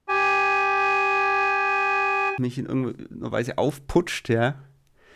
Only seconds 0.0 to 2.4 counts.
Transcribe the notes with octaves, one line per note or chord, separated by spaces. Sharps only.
G4 G#5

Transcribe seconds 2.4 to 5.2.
mich in irgendeiner Weise aufputscht, ja.